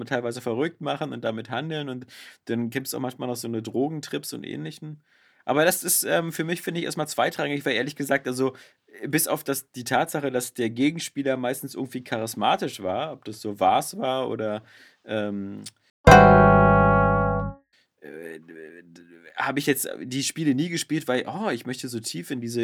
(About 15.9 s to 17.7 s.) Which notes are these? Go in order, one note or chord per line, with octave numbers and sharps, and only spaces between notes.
G#1 G3 C#4 F#4 B4 C5 E5 G5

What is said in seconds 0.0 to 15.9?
teilweise verrückt machen und damit handeln. Und dann gibt es auch manchmal noch so eine Drogentrips und ähnlichen. Aber das ist ähm, für mich, finde ich, erstmal zweitrangig, weil ehrlich gesagt, also bis auf das, die Tatsache, dass der Gegenspieler meistens irgendwie charismatisch war, ob das so Vars war oder ähm,